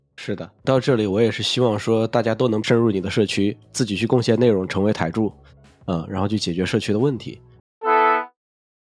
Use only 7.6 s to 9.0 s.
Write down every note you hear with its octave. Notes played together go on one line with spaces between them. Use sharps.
B3 E4 A4